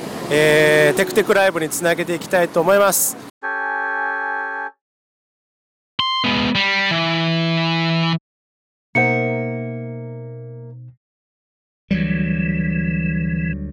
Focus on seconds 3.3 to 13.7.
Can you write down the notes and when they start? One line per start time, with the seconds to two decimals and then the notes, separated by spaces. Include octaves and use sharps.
3.43 C#4 G4 A4 G#5
6.00 C6
6.24 G#3 B3
6.55 G3
6.91 E3
8.95 B2 A#3 D#4 A#4 C5 E5 F#5 C#7
11.91 D2 E3 F#3 G3